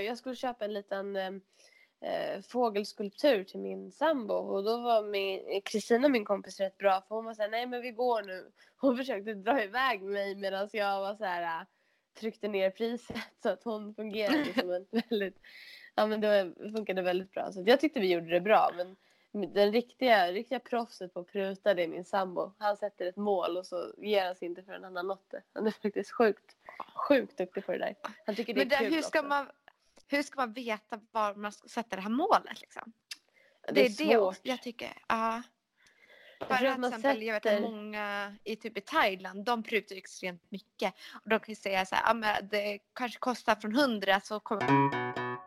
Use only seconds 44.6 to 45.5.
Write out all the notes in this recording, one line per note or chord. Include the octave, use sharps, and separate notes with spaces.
B2
C#3
B2
B2